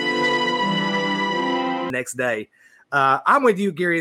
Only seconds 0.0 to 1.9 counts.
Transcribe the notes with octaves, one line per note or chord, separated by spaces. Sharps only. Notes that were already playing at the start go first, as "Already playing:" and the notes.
Already playing: D3 F3 B3 B5
E3 G3 D4 B5
F3 C4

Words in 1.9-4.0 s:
next day. Uh, I'm with you, Gary.